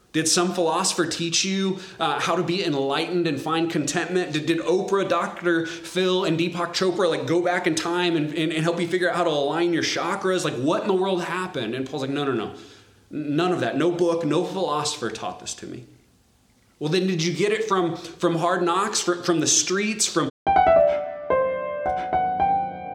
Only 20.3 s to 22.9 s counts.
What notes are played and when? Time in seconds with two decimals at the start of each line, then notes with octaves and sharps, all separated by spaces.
20.47 G5
20.56 F#5
20.67 E5
20.76 D5
21.30 C5
21.86 F#5
22.13 F#5
22.40 G5